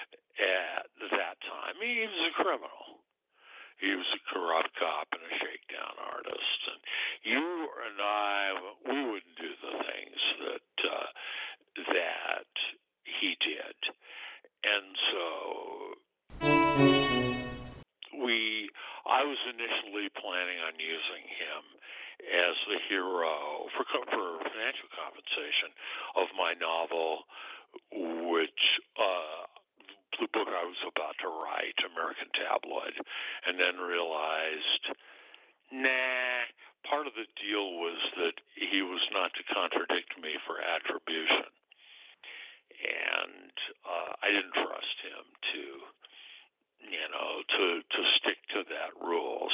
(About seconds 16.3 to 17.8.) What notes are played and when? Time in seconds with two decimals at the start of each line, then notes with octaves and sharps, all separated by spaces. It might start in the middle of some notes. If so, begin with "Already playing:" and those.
16.42 D3 E4
16.75 C#3 F#4
17.09 B2